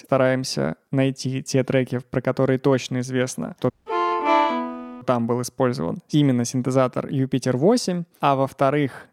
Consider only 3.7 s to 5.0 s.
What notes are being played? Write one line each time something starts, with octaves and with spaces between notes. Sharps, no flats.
F4 A4
D4 E4
B3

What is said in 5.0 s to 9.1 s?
там был использован именно синтезатор Юпитер 8, а во-вторых,